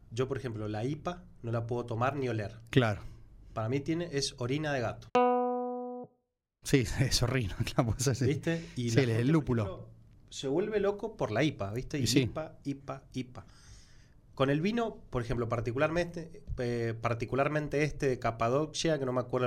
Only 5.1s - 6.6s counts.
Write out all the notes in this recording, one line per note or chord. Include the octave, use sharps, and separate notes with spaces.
B3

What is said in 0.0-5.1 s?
Yo, por ejemplo, la IPA no la puedo tomar ni oler. Claro. Para mí tiene, es orina de gato.